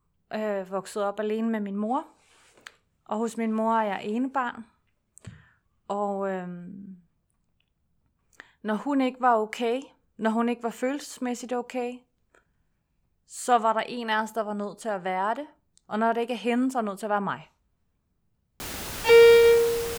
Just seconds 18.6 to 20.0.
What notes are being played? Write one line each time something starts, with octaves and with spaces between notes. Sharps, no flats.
A#4